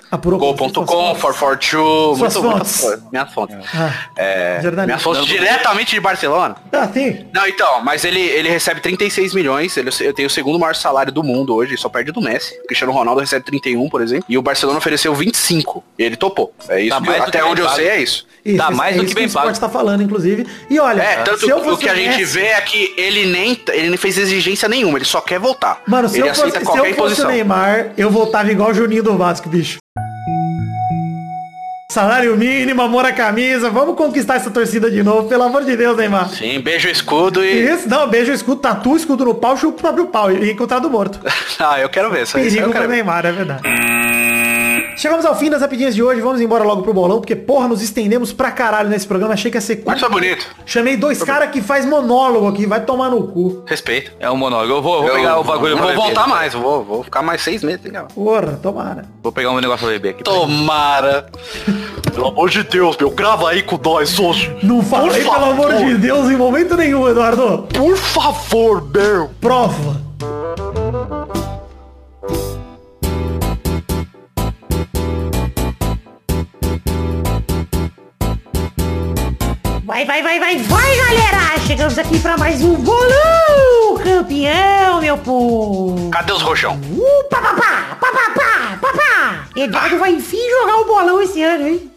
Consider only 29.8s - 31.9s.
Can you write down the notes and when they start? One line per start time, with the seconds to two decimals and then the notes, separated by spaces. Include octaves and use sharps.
29.96 A2 F#5
30.27 E3
30.58 A2
30.90 E3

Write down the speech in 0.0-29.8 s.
Apurou? Gol.com, Suas 442, Suas muito, fontes. Minhas fontes. Ah, É, minhas fontes diretamente de Barcelona. Ah, sim. Não, então, mas ele, ele recebe 36 milhões, ele ele tem o segundo maior salário do mundo hoje, só perde do Messi. O Cristiano Ronaldo recebe 31, por exemplo, e o Barcelona ofereceu 25. E ele topou. É isso, Tá que- até onde eu sei é isso. Isso, Dá isso- mais é do que bem o pago. está falando, inclusive. E olha, É, tanto se eu que o fosse que a gente Messi- vê é que ele nem, ele nem fez exigência nenhuma, ele só quer voltar. Mano, se ele eu, fosse, aceita se qualquer eu fosse. Neymar, eu voltava igual o Juninho do Vasco, bicho.